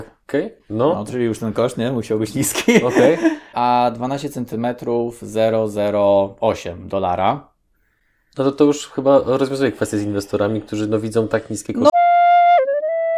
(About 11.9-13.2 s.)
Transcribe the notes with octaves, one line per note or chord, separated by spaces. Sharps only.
F5
C5
C#5
D5
D#5
E5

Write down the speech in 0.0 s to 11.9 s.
Okej, No, no, czyli już ten koszt, nie? Musiał być niski. okej. A 12 cm 008 dolara. No to to już chyba rozwiązuje kwestię z inwestorami, którzy no widzą tak niskie koszty.